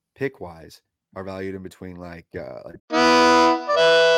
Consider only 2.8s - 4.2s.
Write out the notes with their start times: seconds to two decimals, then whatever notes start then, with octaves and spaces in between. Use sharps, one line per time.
2.92 B3 E4
3.69 D5
3.76 B4 E5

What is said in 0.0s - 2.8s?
pick wise, are valued in between like uh, like